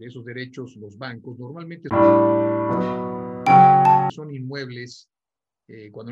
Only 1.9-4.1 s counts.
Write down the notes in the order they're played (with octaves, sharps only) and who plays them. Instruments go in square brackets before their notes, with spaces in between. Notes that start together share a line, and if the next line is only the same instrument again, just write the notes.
[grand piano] A2 G3 D4
B2 F#3 B3
[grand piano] C#3 F#3 C#4 [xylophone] G5
[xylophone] A5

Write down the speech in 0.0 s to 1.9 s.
de esos derechos los bancos, normalmente